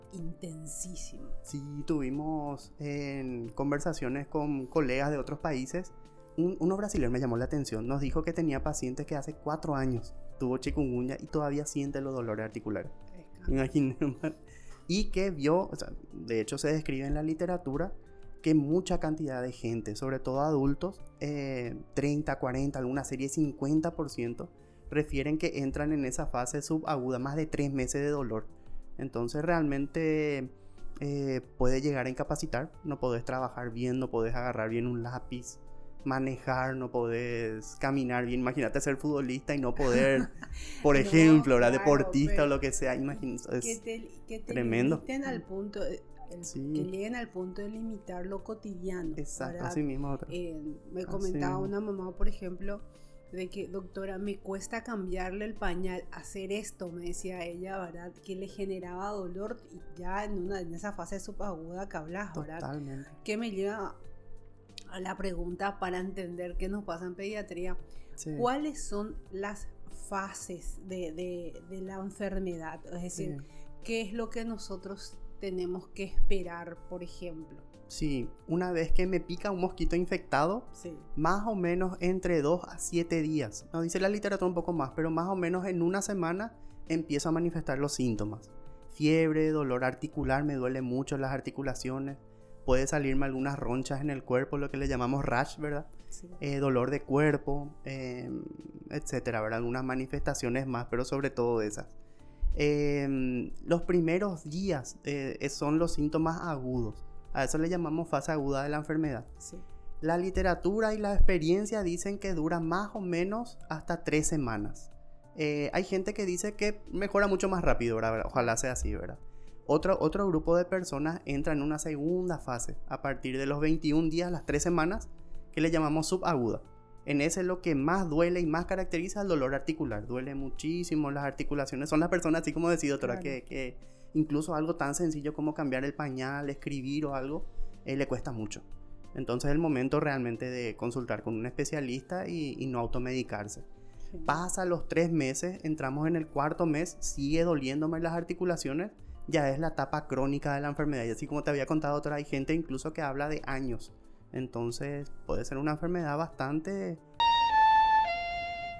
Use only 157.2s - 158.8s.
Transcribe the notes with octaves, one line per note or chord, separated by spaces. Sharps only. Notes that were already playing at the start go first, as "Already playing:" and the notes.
Already playing: A#5
A5
F5